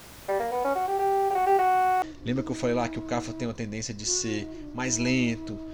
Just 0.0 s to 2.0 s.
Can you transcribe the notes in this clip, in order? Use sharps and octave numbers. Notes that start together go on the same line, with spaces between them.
G3
A#3
B3
C#4
F#4
G4
G4
G4
F#4
G4
F#4